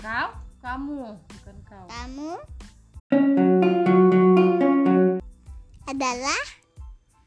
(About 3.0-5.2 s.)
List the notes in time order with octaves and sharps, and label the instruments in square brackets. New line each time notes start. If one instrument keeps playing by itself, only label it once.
[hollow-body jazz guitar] C#4
F#3
F4
F#3
F#3
F4
C#4
F#3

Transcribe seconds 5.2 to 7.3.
adalah